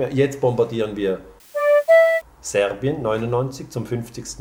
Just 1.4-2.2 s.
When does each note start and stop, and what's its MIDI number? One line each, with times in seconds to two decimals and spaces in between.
1.56 1.78 74
1.88 2.16 76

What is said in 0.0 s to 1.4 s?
mehr. Jetzt bombardieren wir